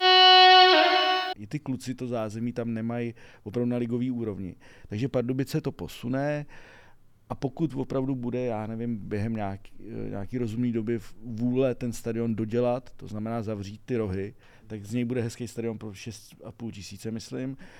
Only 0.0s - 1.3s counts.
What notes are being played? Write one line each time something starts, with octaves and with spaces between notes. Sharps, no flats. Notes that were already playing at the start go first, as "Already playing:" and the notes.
Already playing: F#4
D#4
F4
F#4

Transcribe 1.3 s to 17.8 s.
I ty kluci to zázemí tam nemají opravdu na ligový úrovni. Takže Pardubice to posune, a pokud opravdu bude, já nevím, během nějaký, nějaký rozumný doby vůle ten stadion dodělat, to znamená zavřít ty rohy, tak z něj bude hezký stadion pro 6,5 tisíce, myslím,